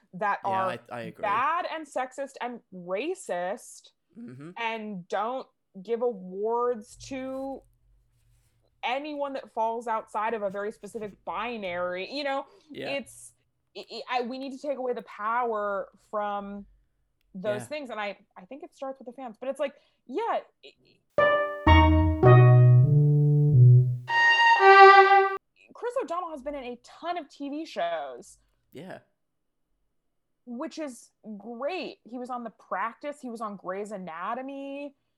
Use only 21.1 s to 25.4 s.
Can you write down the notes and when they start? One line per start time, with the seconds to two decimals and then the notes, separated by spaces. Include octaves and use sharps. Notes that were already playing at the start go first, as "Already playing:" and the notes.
21.18 D5
21.67 E2 D#4 A#5 C#6
22.23 B2 F#4 D#5
22.83 D3
23.53 B2
24.11 A#5
24.59 G4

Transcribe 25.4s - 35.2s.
chris o'donnell has been in a ton of tv shows yeah. which is great he was on the practice he was on grey's anatomy